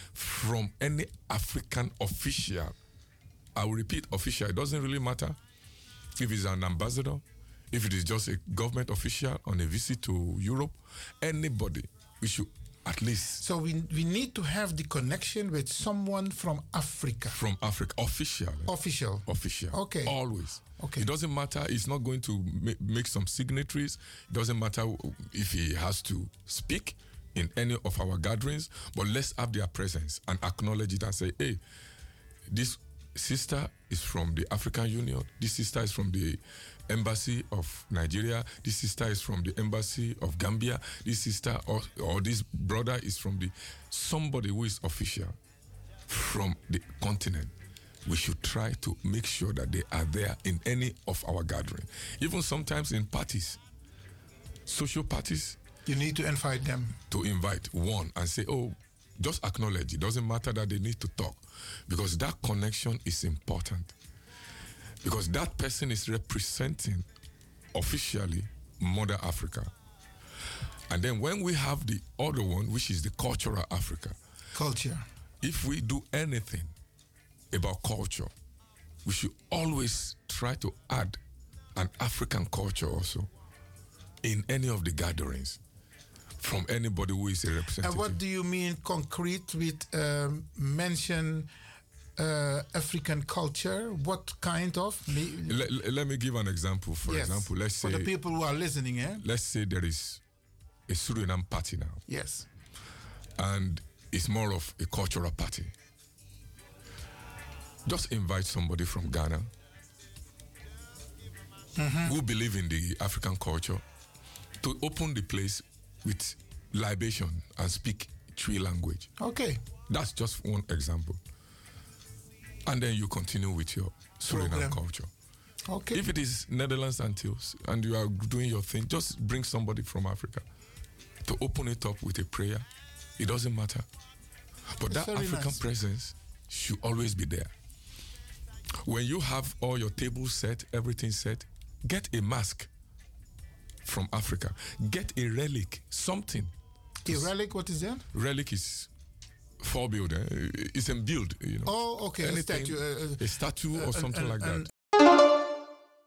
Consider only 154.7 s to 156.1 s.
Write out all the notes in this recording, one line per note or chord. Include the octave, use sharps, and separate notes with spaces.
G#4
D4
F4
D4
D5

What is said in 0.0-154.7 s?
from any African official. I will repeat official, it doesn't really matter if it's an ambassador, if it is just a government official on a visit to Europe, anybody, we should at least So we, we need to have the connection with someone from Africa. from Africa, official. Official. Official. Okay. Always. Okay. It doesn't matter. It's not going to make some signatories. It doesn't matter if he has to speak. in any of our gatherings, but let's have their presence and acknowledge it and say, hey, this sister is from the African Union. This sister is from the Embassy of Nigeria. This sister is from the Embassy of Gambia. This sister or, or this brother is from the somebody who is official from the continent. We should try to make sure that they are there in any of our gathering, even sometimes in parties, social parties. You need to invite them. To invite one and say, oh, just acknowledge. It doesn't matter that they need to talk because that connection is important. Because that person is representing officially Mother Africa. And then when we have the other one, which is the cultural Africa, Culture. if we do anything about culture, we should always try to add an African culture also in any of the gatherings from anybody who is a representative. And what do you mean concrete with um, mention uh, African culture? What kind of? Let, let me give an example. For Yes, example, let's say for the people who are listening, eh? let's say there is a Suriname party now, Yes. and it's more of a cultural party. Just invite somebody from Ghana who believe in the African culture to open the place with libation and speak three language. Okay. That's just one example. And then you continue with your Suriname culture. Okay. If it is Netherlands and Antilles and you are doing your thing, just bring somebody from Africa to open it up with a prayer. It doesn't matter. But That's that African nice. presence should always be there. When you have all your tables set, everything set, get a mask from Africa. Get a relic, something. A relic, what is that? Relic is voorbeeld. Eh? It's a build, you know. Oh, okay. A statue. uh, a statue or uh, something like that.